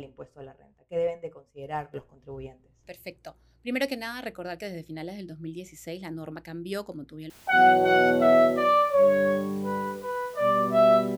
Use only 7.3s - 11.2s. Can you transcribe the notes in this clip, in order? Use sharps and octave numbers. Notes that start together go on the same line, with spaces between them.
E2 B2 F#3 F#5
F#5
E5
D5
G2 D3 G3 C#5
B4
B4
B2 G3 D5
E5